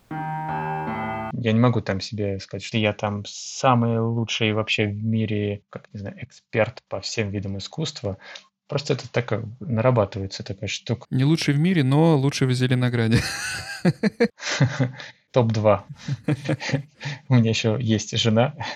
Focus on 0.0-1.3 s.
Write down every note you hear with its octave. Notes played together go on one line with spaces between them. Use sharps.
D#3
D#2
A2